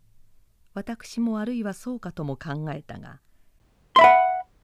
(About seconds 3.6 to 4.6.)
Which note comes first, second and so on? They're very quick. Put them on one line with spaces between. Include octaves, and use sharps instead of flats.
C6 E5 B5 F#5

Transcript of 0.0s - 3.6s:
私もあるいはそうかとも考えたが